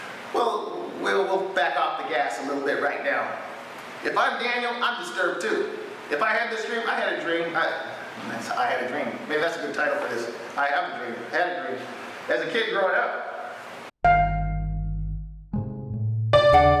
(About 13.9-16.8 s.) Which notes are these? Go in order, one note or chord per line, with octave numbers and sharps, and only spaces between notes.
G1 D#3 F5
G#2 C3 G#3
A2
C3 D5
D#2 C#3 D4 G#4 F#5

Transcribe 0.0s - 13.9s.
Well, we'll, we'll back off the gas a little bit right now. If I'm Daniel, I'm disturbed too. If I had this dream, I had a dream. I, I had a dream. Maybe that's a good title for this. I have a dream. I had a dream. As a kid growing up,